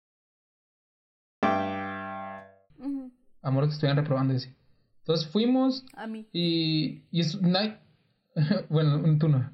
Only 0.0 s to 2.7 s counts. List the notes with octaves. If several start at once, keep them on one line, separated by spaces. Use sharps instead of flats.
G2 E5 G5 D6